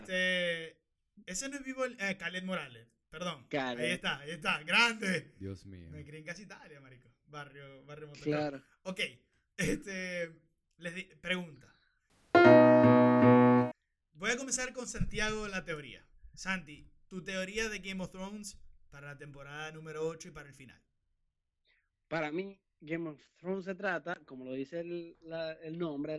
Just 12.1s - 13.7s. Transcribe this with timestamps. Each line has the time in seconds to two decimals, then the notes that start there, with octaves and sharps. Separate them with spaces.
12.35 F4
12.44 B2 D#4
12.83 B2
13.22 B2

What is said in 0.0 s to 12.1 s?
Este. Ese no es vivo. Eh, Khaled Morales. Perdón. Ahí está, ahí está. Grande. Dios mío. Me crié en casi Italia, marico. Barrio, barrio Motocar. Claro. Ok. Este. Les di- pregunta.